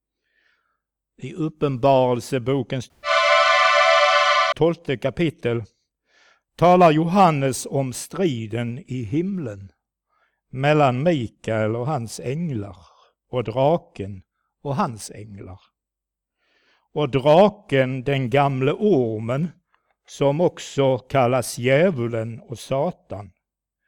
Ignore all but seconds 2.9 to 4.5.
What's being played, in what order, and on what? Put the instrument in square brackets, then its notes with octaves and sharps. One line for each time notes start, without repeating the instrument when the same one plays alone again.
[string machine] D5 E5 F#5 C6 D6